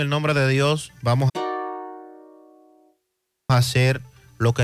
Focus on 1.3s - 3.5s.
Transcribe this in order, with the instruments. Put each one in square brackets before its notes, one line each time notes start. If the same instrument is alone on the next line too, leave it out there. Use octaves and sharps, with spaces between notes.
[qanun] D#4 F#4 A#4 D5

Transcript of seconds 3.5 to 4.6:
a hacer lo que